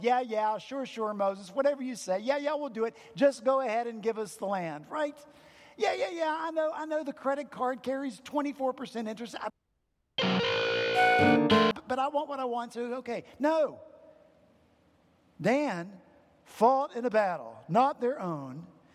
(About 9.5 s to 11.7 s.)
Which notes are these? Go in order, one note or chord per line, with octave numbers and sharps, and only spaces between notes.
F#3 A#4 C5
A#4 C5
F#5
D3 D#3 A#3
A3 D4 A#4 C6